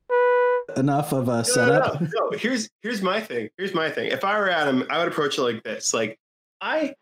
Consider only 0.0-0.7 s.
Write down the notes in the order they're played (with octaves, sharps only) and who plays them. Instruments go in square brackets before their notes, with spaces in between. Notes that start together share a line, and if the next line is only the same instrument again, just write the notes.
[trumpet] B4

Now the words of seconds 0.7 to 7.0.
enough of a setup? No, no, no, Here's here's my thing. Here's my thing. If I were Adam, I would approach it like this: like, I